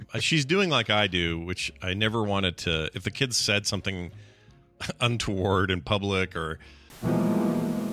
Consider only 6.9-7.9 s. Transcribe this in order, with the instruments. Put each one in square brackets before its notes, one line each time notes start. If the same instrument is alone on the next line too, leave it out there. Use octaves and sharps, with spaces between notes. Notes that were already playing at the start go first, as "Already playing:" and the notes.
[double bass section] B2 E3 F3 G3 G#3 A#3